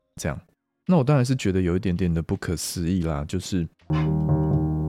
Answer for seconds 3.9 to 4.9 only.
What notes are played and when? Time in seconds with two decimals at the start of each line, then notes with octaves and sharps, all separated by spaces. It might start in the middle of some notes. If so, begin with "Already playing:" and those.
Already playing: D#2
4.05 G3
4.29 D#2
4.51 D#2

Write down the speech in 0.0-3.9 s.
这样，那我当然是觉得有一点点的不可思议啦，就是